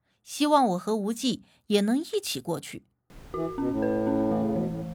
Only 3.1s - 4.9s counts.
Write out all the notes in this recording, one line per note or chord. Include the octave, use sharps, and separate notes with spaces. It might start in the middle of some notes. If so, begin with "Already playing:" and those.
E3 F#4
B2 C#4
A2
B4
C#4
E3 A3
C#3
B2 E3
A2